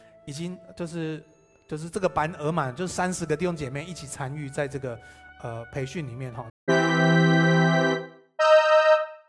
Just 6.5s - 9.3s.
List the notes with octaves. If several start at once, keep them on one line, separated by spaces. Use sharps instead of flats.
E3 C4 G4 G6 B6
D#5 A#5 E6 G6